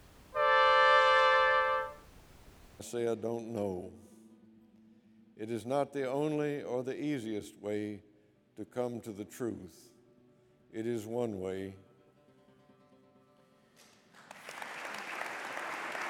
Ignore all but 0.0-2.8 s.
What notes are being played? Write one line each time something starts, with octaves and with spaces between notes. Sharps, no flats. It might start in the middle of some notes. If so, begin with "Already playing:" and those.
A4 C5 D5